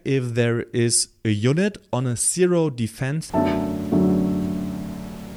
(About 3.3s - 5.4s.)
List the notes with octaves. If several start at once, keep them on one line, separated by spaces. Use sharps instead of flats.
F#2 D3 F#3 A3 E5 A5
F#2 D3 F#3 A3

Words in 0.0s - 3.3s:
if there is a unit on a zero defense